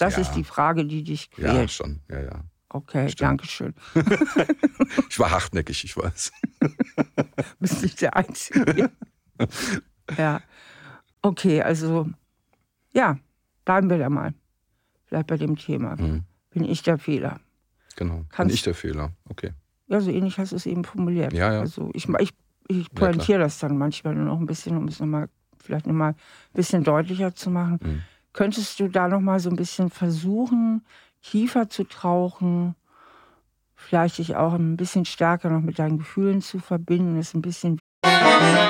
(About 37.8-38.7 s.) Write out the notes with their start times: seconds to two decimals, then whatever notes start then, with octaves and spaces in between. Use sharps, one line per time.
38.04 F3 F4 F#4
38.21 A3 B3 D#4
38.39 E3 D4 G4
38.52 F3 G#3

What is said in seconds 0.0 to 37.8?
Das Ja. ist die Frage, die dich ja, quält. schon, ja, ja. Okay, danke schön. Ich war hartnäckig, ich weiß. Bist nicht der Einzige. ja. Okay, also ja, bleiben wir da mal. Vielleicht bei dem Thema. Mhm. bin ich der Fehler. Genau, Kannst- bin ich der Fehler. Okay. Ja, so ähnlich hast du es eben formuliert. Ja, ja. Also ich, ich, ich pointiere das dann manchmal nur noch ein bisschen, um es nochmal, vielleicht nochmal ein bisschen deutlicher zu machen. Mhm. Könntest du da nochmal so ein bisschen versuchen, tiefer zu tauchen, vielleicht dich auch ein bisschen stärker noch mit deinen Gefühlen zu verbinden, es ein bisschen